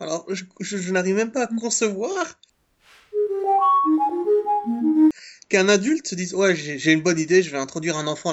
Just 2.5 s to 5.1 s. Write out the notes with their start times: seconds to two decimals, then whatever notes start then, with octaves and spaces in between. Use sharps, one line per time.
3.13 G#4
3.28 G4
3.45 G5
3.60 C#6
3.85 D#4
3.99 G#5
4.11 F4
4.26 G#4
4.46 G#5
4.65 A#3
4.82 D#4
4.94 D#4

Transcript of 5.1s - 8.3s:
qu'un adulte se dise, ouais, j'ai j'ai une bonne idée, je vais introduire un enfant